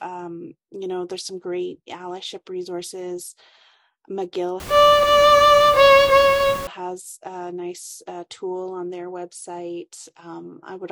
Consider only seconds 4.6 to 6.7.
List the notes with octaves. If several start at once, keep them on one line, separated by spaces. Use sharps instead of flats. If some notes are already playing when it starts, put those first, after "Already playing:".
D5
D5
C#5
C#5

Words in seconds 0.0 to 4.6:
um, you know, there's some great allyship resources. McGill